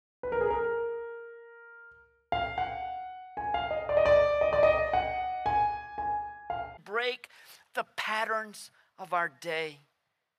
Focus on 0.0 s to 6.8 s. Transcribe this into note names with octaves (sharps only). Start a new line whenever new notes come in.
B4
A#4
G#4
A#4
F5
F#5
G#5
F5
D#5
D5
D#5
D5
D#5
D5
D#5
F#5
G#5
G#5
F5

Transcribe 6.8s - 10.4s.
break the patterns of our day,